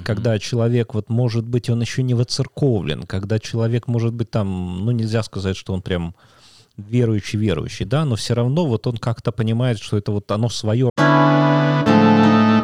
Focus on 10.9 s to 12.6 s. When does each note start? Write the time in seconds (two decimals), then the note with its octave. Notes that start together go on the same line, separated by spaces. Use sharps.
10.98 D3 B3 C#4 D4 E4
11.86 A2 D3 F3 G#3 A3
12.23 D#4